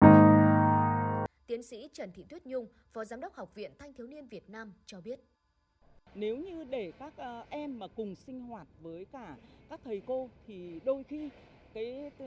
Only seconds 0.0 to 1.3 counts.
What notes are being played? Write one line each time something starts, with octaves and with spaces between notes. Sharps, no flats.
G#2 D#3 A#3 D#4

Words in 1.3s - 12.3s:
Tiến sĩ Trần Thị Tuyết Nhung, Phó Giám đốc Học viện Thanh thiếu niên Việt Nam cho biết. Nếu như để các ờ, em mà cùng sinh hoạt với cả các thầy cô thì đôi khi cái